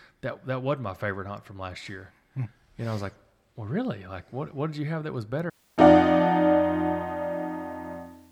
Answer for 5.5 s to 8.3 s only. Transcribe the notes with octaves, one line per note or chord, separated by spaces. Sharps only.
F2 D#4 F4 D5 F#5 A5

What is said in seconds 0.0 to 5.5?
that that was my favorite hunt from last year. Hmm. You know, I was like, well, really? Like, what what did you have that was better?